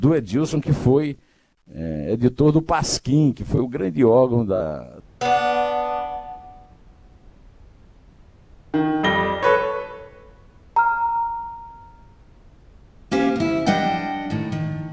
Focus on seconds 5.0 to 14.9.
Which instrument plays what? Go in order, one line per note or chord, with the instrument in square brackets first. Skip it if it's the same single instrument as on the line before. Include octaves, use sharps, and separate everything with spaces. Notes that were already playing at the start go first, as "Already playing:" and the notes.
[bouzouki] B3 D4
[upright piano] D#3
F2 G3 A#6 G7
A4 B4 C#5
[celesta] A#5 F6
[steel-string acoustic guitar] A#3 C#4 G4 C5 F5 G#5
D2 E4
G3 D4 D#5 F#5 G5
A2 D#3
D#3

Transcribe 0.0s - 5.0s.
do Edilson, que foi é, editor do Pasquim, que foi o grande órgão da,